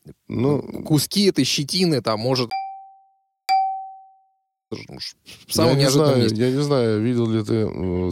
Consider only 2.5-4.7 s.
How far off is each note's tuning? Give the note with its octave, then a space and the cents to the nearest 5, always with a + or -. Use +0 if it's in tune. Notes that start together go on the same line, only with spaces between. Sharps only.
G5 -15
G5 -30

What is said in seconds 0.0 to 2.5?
Ну, куски этой щетины, там, может,